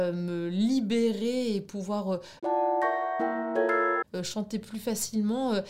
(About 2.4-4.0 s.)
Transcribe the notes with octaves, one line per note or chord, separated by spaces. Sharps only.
E4 F4 D5 F#5 A5
A#4 E5 F#5 C#6 G6 A#6
A#3 E4 A#4 E5 G5
F4 A4 A#4 C#5 G5 G#6
B5 E6 F6 G#6 A6 C7